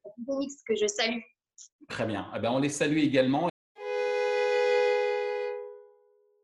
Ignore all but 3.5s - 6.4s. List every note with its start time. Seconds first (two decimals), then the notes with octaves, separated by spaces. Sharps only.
3.81 G#4 B4